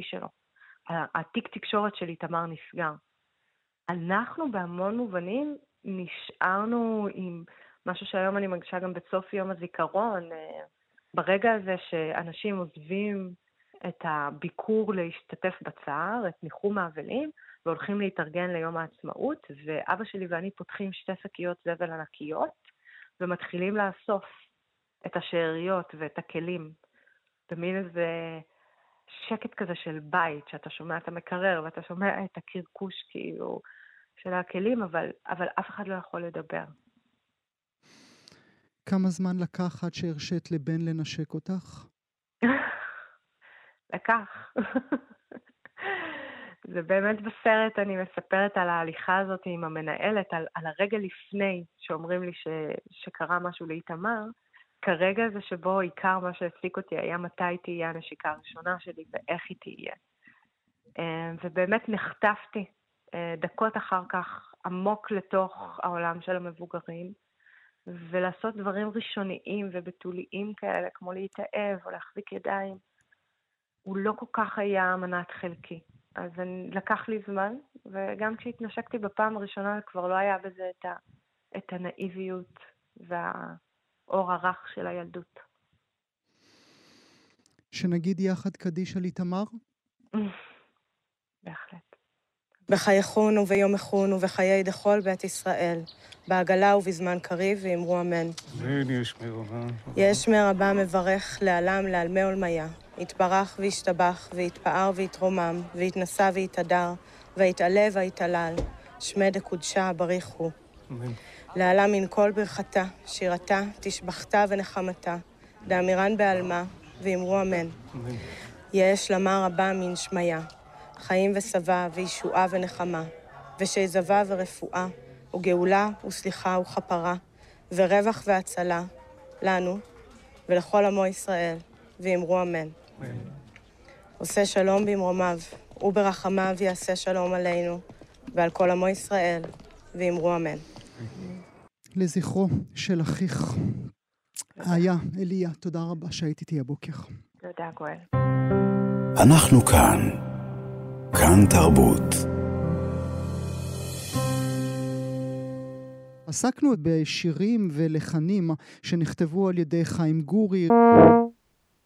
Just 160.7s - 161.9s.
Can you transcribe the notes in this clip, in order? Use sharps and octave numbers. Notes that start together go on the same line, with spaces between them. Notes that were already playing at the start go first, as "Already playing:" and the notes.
Already playing: A#3
G#2 E3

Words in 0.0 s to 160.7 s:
שלו. התיק תקשורת של איתמר נסגר. אנחנו בהמון מובנים נשארנו עם משהו שהיום אני מרגישה גם בסוף יום הזיכרון, אה, ברגע הזה שאנשים עוזבים את הביקור להשתתף בצער, את ניחום האבלים, והולכים להתארגן ליום העצמאות, ואבא שלי ואני פותחים שתי שקיות זבל ענקיות, ומתחילים לאסוף את השאריות ואת הכלים, במין איזה שקט כזה של בית, שאתה שומע את המקרר ואתה שומע את הקרקוש כאילו של הכלים, אבל, אבל אף אחד לא יכול לדבר. כמה זמן לקח עד שהרשית לבן לנשק אותך? לקח. זה באמת בסרט, אני מספרת על ההליכה הזאת עם המנהלת, על, על הרגע לפני שאומרים לי ש, שקרה משהו לאיתמר, כרגע זה שבו עיקר מה שהפסיק אותי היה מתי תהיה הנשיקה הראשונה שלי ואיך היא תהיה. אה, ובאמת נחטפתי אה, דקות אחר כך עמוק לתוך העולם של המבוגרים, ולעשות דברים ראשוניים ובתוליים כאלה, כמו להתאהב או להחזיק ידיים, הוא לא כל כך היה מנת חלקי. אז אני, לקח לי זמן, וגם כשהתנשקתי בפעם הראשונה כבר לא היה בזה את, ה, את הנאיביות והאור הרך של הילדות. שנגיד יחד קדיש על איתמר? בהחלט. בחייכון וביום החון ובחיי דכל בית ישראל, בעגלה ובזמן קריב, ואמרו אמן. יש שמר הבא מברך לעלם לעלמי עולמיה, יתברך וישתבח, ויתפאר ויתרומם, ויתנשא ויתהדר, ויתעלה ויתעלל, שמי דקודשה בריך הוא. לעלם מן כל ברכתה, שירתה, תשבחתה ונחמתה, דאמירן בעלמה, ואמרו אמן. יש למה רבה מן שמיה. חיים ושבע, וישועה ונחמה, ושיזבה ורפואה, וגאולה וסליחה וכפרה, ורווח והצלה, לנו ולכל עמו ישראל, ואמרו אמן. עושה שלום במרומיו, וברחמיו יעשה שלום עלינו, ועל כל עמו ישראל, ואמרו אמן. לזכרו של אחיך, איה, אליה, תודה רבה שהיית איתי הבוקר. תודה, גואל. אנחנו כאן. כאן תרבות. עסקנו בשירים ולחנים שנכתבו על ידי חיים גורי,